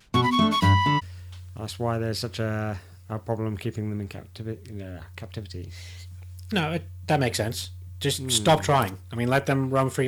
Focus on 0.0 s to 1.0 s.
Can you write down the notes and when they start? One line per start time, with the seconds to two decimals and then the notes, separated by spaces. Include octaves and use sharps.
0.14 B2 C#6
0.23 B5
0.32 C#6
0.39 A3 D4
0.51 C#6
0.62 G2 B5
0.86 D3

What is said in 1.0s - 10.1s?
that's why there's such a, a problem keeping them in captivity. Uh, captivity. No, it, that makes sense. Just stop trying. I mean, let them roam free.